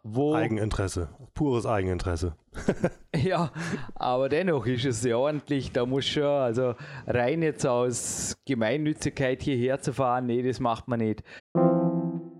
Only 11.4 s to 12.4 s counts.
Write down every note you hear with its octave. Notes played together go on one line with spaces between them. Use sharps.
E3 F3 C4